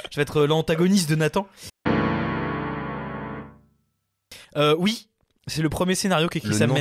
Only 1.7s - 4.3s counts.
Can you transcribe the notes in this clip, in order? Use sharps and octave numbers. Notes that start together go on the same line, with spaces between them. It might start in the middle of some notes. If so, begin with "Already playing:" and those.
C#2 G2 E3 A3 A#3 C#4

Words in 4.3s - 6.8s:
Euh, oui, c'est le premier scénario qu'écrit Le Sam Mendes.